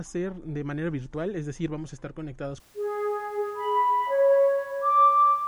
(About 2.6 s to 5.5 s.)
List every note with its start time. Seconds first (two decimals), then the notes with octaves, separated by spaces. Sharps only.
2.75 G#4
3.56 B5
4.10 C#5
4.82 D6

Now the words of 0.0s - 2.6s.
a ser de manera virtual, es decir, vamos a estar conectados